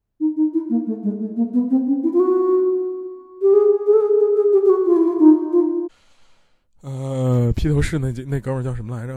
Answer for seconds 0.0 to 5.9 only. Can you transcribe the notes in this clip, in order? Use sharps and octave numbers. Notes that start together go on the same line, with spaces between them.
D#4
D#4
E4
A#3
A3
G#3
A3
A#3
B3
C4
C#4
E4
F4
F#4
G4
G#4
G#4
A4
G#4
G#4
G#4
G4
G4
F#4
F4
E4
F4
D#4
F4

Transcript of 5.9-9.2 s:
呃，披头士那那哥们叫什么来着？